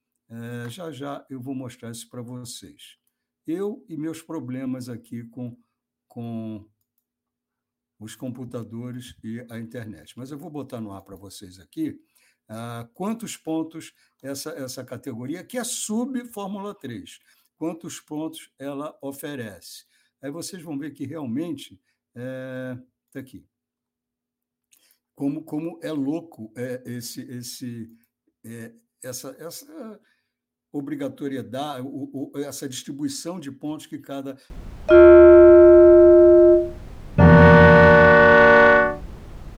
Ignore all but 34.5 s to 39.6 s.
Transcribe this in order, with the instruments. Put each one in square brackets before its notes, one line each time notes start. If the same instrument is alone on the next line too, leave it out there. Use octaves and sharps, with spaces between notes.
[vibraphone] F4 D#5
[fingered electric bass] F1 E2 [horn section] A#3 D4 F#4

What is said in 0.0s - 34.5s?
é, já já eu vou mostrar isso para vocês. Eu e meus problemas aqui com, com os computadores e a internet. Mas eu vou botar no ar para vocês aqui ah, quantos pontos essa, essa categoria, que é sub-Fórmula 3, quantos pontos ela oferece. Aí vocês vão ver que realmente está é, tá aqui. Como, como é louco é, esse, esse, é, essa, essa obrigatoriedade, o, o, essa distribuição de pontos que cada